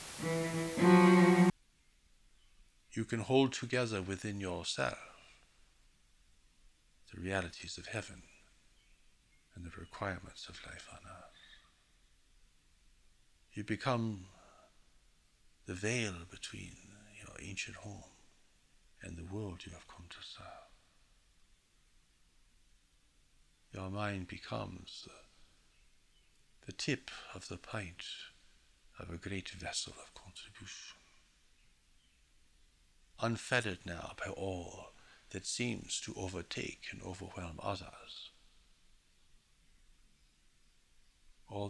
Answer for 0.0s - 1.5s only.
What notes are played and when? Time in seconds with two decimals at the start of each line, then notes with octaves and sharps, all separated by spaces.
0.20 E3
0.78 F3 F#3 F#4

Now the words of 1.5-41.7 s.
You can hold together within yourself the realities of heaven and the requirements of life on earth. You become the veil between your ancient home and the world you have come to serve. Your mind becomes the, the tip of the pint of a great vessel of contribution. Unfettered now by all that seems to overtake and overwhelm others. All